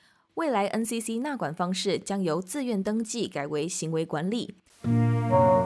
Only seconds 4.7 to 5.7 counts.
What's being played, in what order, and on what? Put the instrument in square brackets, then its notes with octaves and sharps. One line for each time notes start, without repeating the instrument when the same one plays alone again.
[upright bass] A#2 D4 [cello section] A#3
[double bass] F#2 C3 [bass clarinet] F#3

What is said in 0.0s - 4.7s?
未来 NCC 纳管方式将由自愿登记改为行为管理。